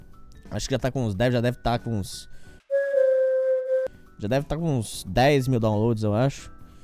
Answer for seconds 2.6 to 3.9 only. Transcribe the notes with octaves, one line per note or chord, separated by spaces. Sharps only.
C#5
C5
C5